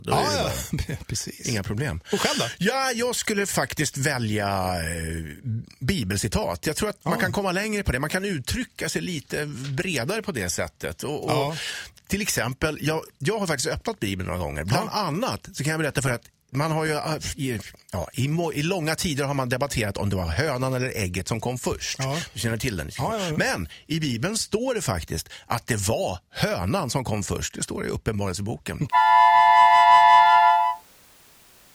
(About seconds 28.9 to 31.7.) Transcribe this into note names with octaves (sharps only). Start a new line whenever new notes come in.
F5 A5 B5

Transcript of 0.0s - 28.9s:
Då är Ja, ja. bara- precis. Inga problem. Och själv då? Ja, jag skulle faktiskt välja eh, bibelcitat. Jag tror att man kan komma längre på det. Man kan uttrycka sig lite bredare på det sättet. Och, och Ja. Till exempel, jag, jag har faktiskt öppnat Bibeln några gånger. Bland annat så kan jag berätta för att man har ju, i, ja, i, I långa tider har man debatterat om det var hönan eller ägget som kom först. Ja. Du känner till den? Ja, ja. Men i Bibeln står det faktiskt att det var hönan som kom först. Det står i Uppenbarelseboken.